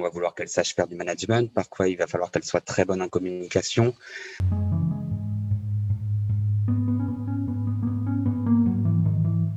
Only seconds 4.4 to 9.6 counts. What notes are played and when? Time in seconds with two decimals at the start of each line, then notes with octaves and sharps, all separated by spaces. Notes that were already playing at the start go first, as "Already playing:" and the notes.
Already playing: F#2
4.52 G#3
4.71 C#3 E3
4.91 G#3
5.11 G#2
5.51 G#2
5.90 G#2
6.29 G#2
6.68 G#2 B3
6.88 B3
7.00 C#4
7.08 G#2 B3
7.27 C#4
7.47 G#2 B3
7.67 B3
7.83 A#3
7.87 G#2 B3
8.07 C#4
8.26 G#2 B3
8.46 A#3
8.66 G#2 F#3
8.85 E3
9.05 G#2 D#3
9.25 E3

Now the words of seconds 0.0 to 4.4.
on va vouloir qu'elle sache faire du management, parfois, il va falloir qu'elle soit très bonne en communication